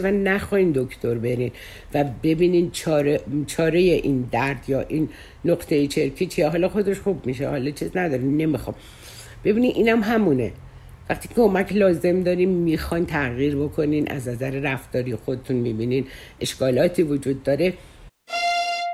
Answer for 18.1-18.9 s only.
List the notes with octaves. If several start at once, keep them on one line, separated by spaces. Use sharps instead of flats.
F5